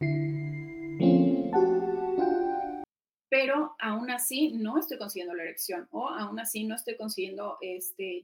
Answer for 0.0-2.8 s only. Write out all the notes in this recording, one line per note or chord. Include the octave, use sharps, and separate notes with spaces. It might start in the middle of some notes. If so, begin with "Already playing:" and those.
D3 E4 C7
F3 A3 A#3 C4 C#4 F4
F#4 G4 F#5 A5
D4 F4 F#5 G5